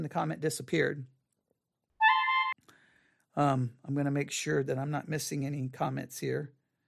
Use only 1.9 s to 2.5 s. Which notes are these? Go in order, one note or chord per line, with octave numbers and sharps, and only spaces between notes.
A5
C6
C6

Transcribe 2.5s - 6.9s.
Um, I'm going to make sure that I'm not missing any comments here.